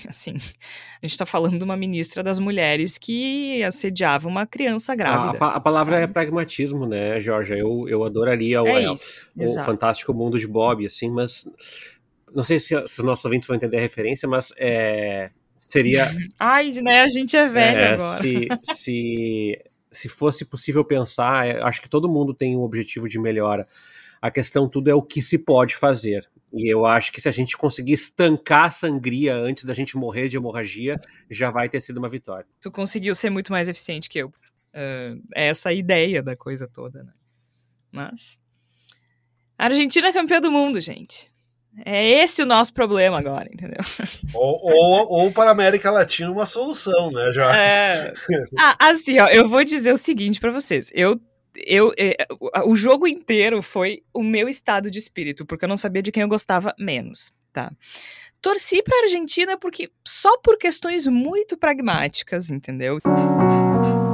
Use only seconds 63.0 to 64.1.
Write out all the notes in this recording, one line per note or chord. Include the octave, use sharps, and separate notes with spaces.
D3 F#3 C#4 F#4
B2 F#3 C#4 F#4
B2 F#3 A#3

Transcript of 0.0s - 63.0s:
Assim, a gente tá falando de uma ministra das mulheres que assediava uma criança grávida. A, a, a palavra sabe? é pragmatismo, né, Jorge? Eu, eu adoraria o, é isso, o Fantástico Mundo de Bob, assim, mas não sei se, se os nossos ouvintes vão entender a referência, mas é, seria. Ai, né? A gente é velho é, agora. Se, se, se fosse possível pensar, é, acho que todo mundo tem um objetivo de melhora. A questão tudo é o que se pode fazer. E eu acho que se a gente conseguir estancar a sangria antes da gente morrer de hemorragia, já vai ter sido uma vitória. Tu conseguiu ser muito mais eficiente que eu. Uh, é essa a ideia da coisa toda, né? Mas. A Argentina é campeã do mundo, gente. É esse o nosso problema agora, entendeu? Ou, ou, ou para a América Latina uma solução, né, Jorge? É... Ah, assim, ó, eu vou dizer o seguinte para vocês. Eu, eu, é, o jogo inteiro foi o meu estado de espírito, porque eu não sabia de quem eu gostava menos, tá? Torci pra Argentina porque só por questões muito pragmáticas, entendeu?